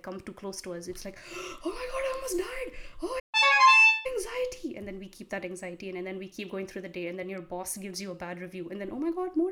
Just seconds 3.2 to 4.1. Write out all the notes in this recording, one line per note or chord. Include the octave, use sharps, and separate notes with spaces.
A5
C#5
G#5
C6
A5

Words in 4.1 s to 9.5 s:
anxiety and then we keep that anxiety in and then we keep going through the day and then your boss gives you a bad review and then oh my god more